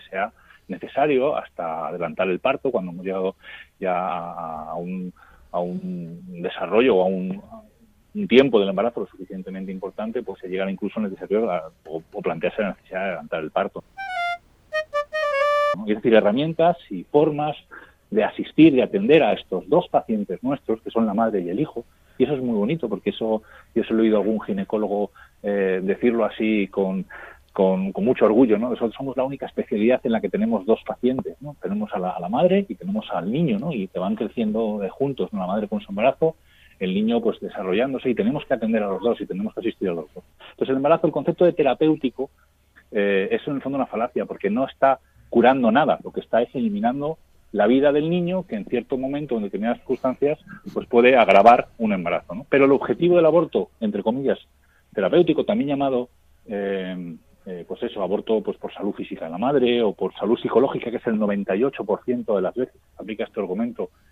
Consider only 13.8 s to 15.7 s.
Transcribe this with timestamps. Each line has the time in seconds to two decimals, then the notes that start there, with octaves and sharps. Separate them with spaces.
13.98 G5
14.07 F#5
14.15 F5
14.74 D#5
14.94 D5
15.14 D#5
15.22 D5
15.32 C#5
15.40 D5